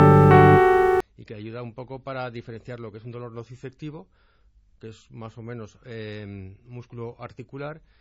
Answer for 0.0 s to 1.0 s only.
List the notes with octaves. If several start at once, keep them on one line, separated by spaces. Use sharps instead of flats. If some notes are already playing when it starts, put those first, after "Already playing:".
Already playing: G1 G2 D3 F#3 G4 A4
F#4